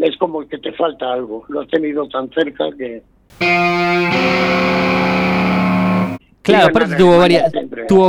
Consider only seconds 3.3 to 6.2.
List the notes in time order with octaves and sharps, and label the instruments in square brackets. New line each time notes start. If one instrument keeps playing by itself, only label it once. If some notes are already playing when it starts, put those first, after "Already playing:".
[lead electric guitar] F3
F#3 C4